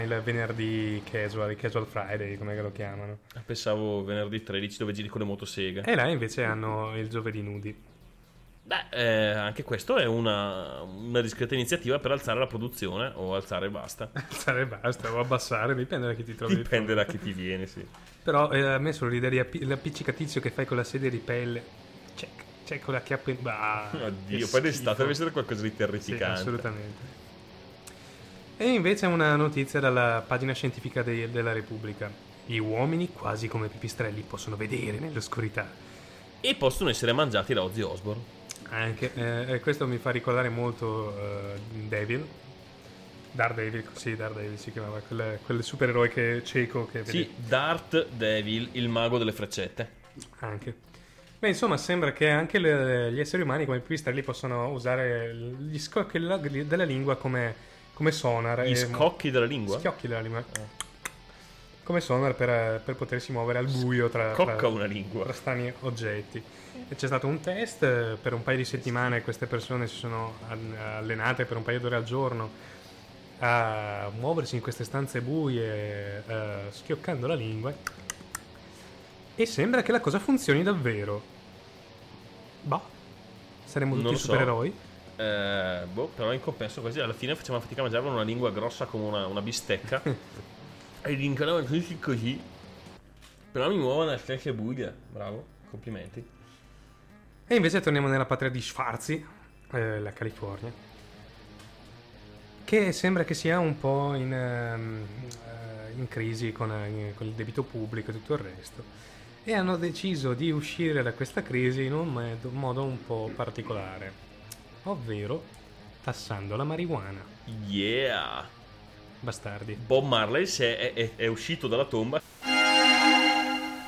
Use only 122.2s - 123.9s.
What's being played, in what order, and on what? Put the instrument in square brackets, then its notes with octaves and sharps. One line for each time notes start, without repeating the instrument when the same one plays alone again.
[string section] C4 D#4 F#5 G#5 F6 C7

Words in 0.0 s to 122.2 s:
il venerdì casual, il casual Friday, come lo chiamano. Ah, Pensavo venerdì 13 dove giri con le motoseghe. E là invece hanno il giovedì nudi. Beh, eh, anche questo è una, una discreta iniziativa per alzare la produzione o alzare e basta. Alzare e basta, o abbassare, dipende da chi ti trovi. di Dipende da chi ti viene, sì. Però eh, a me solo l'idea di appi- l'appiccicaticcio che fai con la sedia di pelle. Check, check con la chiappa in... Bah, Oddio, poi d'estate deve essere qualcosa di Sì, terrificante. assolutamente. E invece una notizia dalla pagina scientifica de- della Repubblica. Gli uomini, quasi come pipistrelli, possono vedere nell'oscurità. E possono essere mangiati da Ozzy Osbourne. Anche eh, questo mi fa ricordare molto eh, Devil. Daredevil, sì, Daredevil si chiamava, quel, quel supereroe che cieco che Sì, Darth Devil, il mago delle freccette. Anche. Beh, insomma, sembra che anche le- gli esseri umani come pipistrelli possono usare gli scocchi della lingua come, come sonar. Gli e- scocchi della lingua? Schiocchi della lingua. Come sonar per, per potersi muovere al buio tra, tra- una lingua. tra strani oggetti. E c'è stato un test eh, per un paio di settimane. Queste persone si sono allenate per un paio d'ore al giorno a muoversi in queste stanze buie, eh, schioccando la lingua. E sembra che la cosa funzioni davvero. Bah, saremo tutti so. supereroi. Eh, boh, però in compenso così alla fine facciamo fatica a mangiare una lingua grossa come una, una bistecca. e rincanavo così così. Però mi muovo nelle stesse buie. Bravo, complimenti. E invece torniamo nella patria di Schwarzi, eh, la California, che sembra che sia un po' in, ehm, eh, in crisi con, eh, con il debito pubblico e tutto il resto. E hanno deciso di uscire da questa crisi in un modo un po' particolare, ovvero tassando la marijuana. Yeah! Bastardi. Bob Marley è, è, è, uscito dalla tomba,